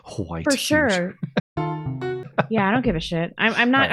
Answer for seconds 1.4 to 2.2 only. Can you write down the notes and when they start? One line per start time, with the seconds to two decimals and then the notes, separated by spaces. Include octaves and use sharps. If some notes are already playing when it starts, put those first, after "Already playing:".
1.57 D#3 F4 A4
1.86 C3
2.01 F#4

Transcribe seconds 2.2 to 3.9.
yeah, I don't give a shit. I'm, I'm not, Right.